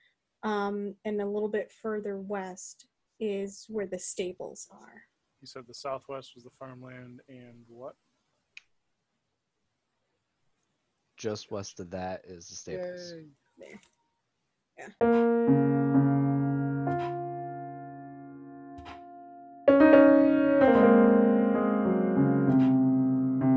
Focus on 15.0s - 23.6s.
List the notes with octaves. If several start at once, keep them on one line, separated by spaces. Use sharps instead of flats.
A#3
C#3
C#3
F4
C#4
D#4
C#4
C4
A#3
G#3
A#3
G#3
F#3
C#3
C3
C3